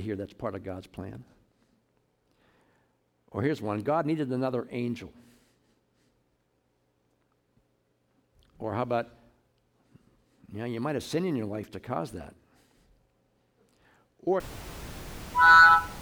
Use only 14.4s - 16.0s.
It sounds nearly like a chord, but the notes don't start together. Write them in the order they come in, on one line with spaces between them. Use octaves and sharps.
B5 E6 F#6 G#5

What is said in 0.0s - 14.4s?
hear that's part of God's plan. Or here's one God needed another angel. Or how about, you know, you might have sinned in your life to cause that. Or